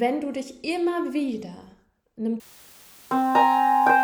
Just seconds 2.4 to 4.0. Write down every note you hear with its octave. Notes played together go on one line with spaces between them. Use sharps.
C4
G5 G#5 A#5
C5 G5